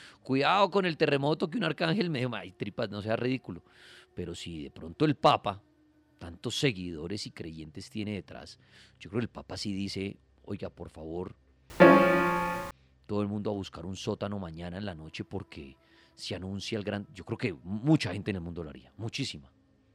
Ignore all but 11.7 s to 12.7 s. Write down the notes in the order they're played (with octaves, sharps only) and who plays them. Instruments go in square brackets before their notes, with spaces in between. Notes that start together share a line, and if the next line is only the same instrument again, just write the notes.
[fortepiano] F3 C#4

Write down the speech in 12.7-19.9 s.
todo el mundo a buscar un sótano mañana en la noche porque se anuncia el gran... Yo creo que mucha gente en el mundo lo haría, muchísima,